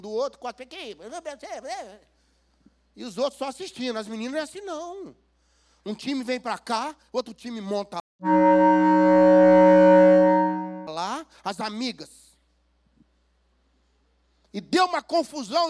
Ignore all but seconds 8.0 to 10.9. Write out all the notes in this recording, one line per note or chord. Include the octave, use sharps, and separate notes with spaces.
F#3 D#4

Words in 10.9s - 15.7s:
lá, as amigas. E deu uma confusão,